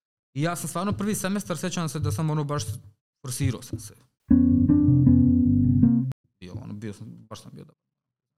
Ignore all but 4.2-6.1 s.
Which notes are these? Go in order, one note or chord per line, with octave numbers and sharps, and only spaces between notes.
F2 B3 C#4
G1
F2 C4 D4
C3
F2 B3 C#4
F2
G1
C3
C3 A#3 C4